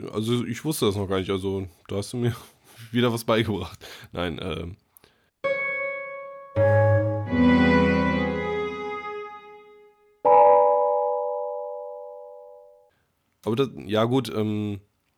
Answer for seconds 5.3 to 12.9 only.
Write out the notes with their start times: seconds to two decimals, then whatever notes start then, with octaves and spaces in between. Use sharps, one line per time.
5.44 C#5
6.56 G#2 C#5
7.28 E2 G3 C4 F#4 B4
8.17 G#4
10.25 B4 D5 G#5 A#5 B5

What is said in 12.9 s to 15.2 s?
Aber das, ja gut, ähm,